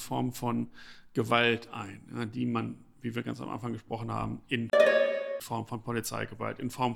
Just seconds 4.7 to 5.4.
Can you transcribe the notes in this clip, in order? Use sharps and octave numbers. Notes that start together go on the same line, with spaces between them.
D5
D#5
C#5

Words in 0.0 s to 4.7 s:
Form von Gewalt ein, ja, die man, wie wir ganz am Anfang gesprochen haben, in